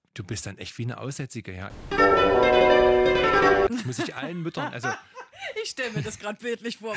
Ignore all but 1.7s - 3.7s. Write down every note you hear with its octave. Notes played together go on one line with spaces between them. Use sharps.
G4
G2 A4
F#2
B4
G2
B2
C5
B4
C5
D5
C5
B4
A4
G4
G2 F#4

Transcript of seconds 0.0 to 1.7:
du bist dann echt wie eine Aussätzige, ja.